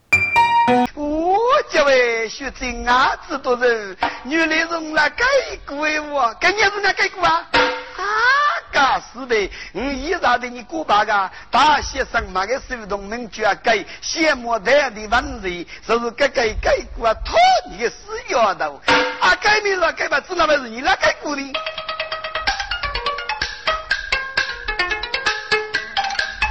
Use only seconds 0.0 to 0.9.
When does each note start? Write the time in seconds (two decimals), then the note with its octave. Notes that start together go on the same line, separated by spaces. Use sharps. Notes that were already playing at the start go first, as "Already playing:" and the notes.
0.13 D7
0.36 A#5
0.68 B3